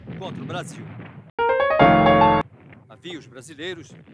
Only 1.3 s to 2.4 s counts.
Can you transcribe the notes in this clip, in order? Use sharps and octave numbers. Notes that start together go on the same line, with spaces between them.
A#4
C5
C#5
D#5
F1 F2 D#3 A3 C#5 F5
C#5 F5
A5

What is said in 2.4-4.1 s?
Navios brasileiros